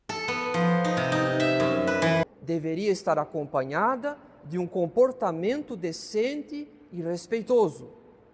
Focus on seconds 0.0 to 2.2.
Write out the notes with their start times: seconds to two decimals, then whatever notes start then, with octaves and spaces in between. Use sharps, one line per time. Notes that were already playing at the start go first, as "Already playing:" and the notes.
0.09 A4
0.28 B3
0.54 F3
0.84 D#4
0.97 C3
1.12 D#4
1.40 E5
1.60 F#2
1.87 B4
2.02 E3